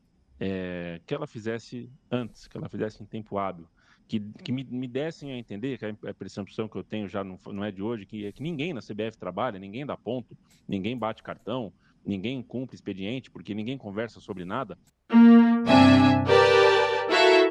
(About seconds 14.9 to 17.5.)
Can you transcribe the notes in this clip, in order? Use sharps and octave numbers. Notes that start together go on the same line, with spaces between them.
A#3
G1 C3 D4 E5 G#5
G4 A#4 B4 D5 A5
E4 F#4 A4 A#4 E5 F5